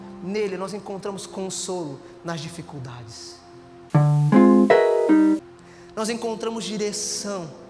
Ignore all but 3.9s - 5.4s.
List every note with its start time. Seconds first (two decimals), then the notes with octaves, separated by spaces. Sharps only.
3.95 D3
4.32 G#3 C4 F4
4.70 F#4 G#4 A#4 B4 D#5 E5
5.09 G3 D#4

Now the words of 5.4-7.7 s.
Nós encontramos direção